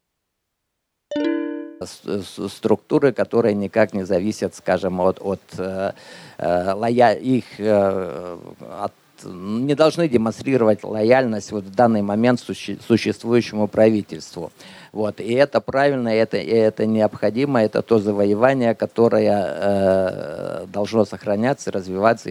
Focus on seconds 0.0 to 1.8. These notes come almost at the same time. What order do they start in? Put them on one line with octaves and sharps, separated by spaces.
D5 D4 A#4 E4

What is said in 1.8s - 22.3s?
структуры, которые никак не зависят, скажем, от, от лоя... их от не должны демонстрировать лояльность вот в данный момент суще, существующему правительству. Вот. И это правильно, это, и это необходимо, это то завоевание, которое э, должно сохраняться, развиваться